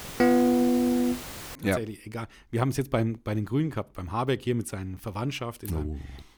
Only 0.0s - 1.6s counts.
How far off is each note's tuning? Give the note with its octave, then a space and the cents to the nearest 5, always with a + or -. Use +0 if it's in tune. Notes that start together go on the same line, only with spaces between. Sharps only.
B3 +0 F4 -25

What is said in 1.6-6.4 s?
Ja. Tatsächlich, egal. Wir haben es jetzt beim, bei den Grünen gehabt, beim Habeck hier mit seinen Verwandtschaft. In seinem, oh,